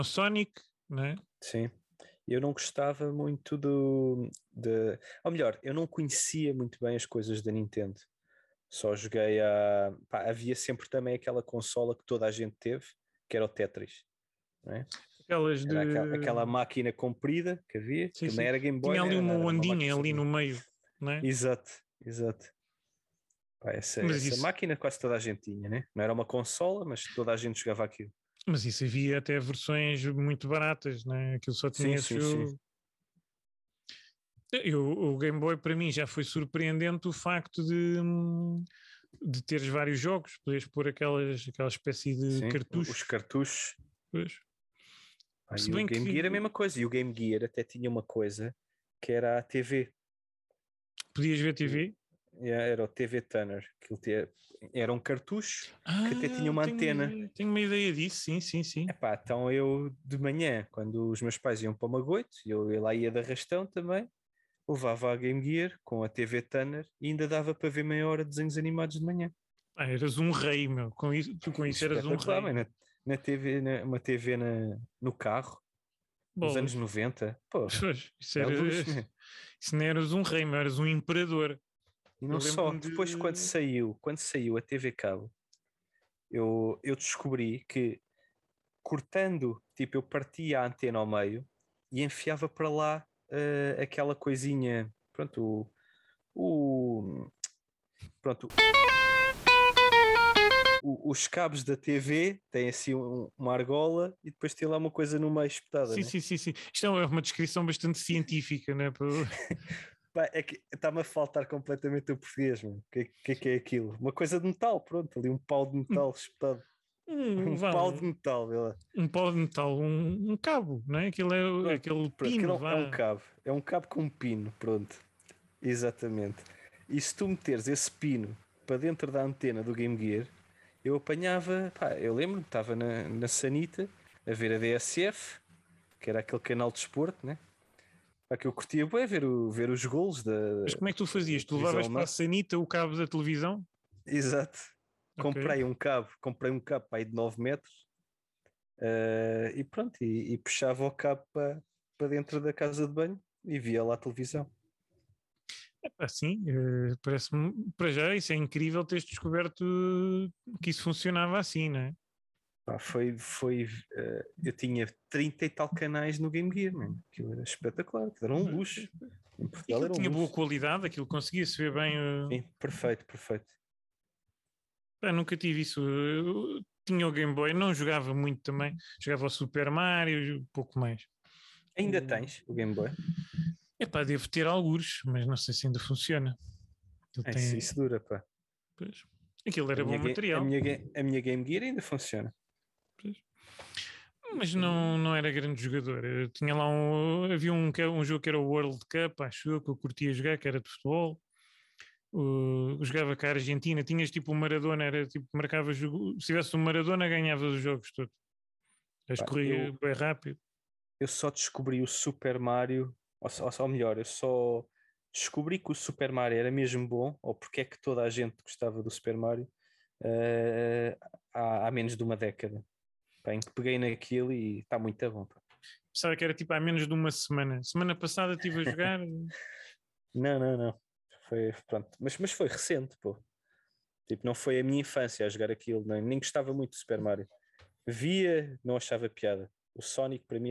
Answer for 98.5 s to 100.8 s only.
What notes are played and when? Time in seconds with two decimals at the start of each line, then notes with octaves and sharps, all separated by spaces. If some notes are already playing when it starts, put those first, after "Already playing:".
98.59 A4
98.74 C#5
98.84 B4
98.88 C5
99.48 B4
99.77 B4
99.92 A#4
100.03 A4
100.15 A#4
100.36 G#4
100.51 C5
100.65 C5